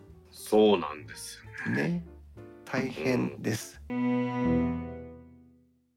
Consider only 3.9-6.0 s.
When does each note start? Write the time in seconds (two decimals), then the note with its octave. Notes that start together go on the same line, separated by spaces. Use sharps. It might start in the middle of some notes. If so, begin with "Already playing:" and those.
Already playing: B2 B3
4.42 E2 C3 E3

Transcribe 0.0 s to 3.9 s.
そうなんですよね。ね大変です。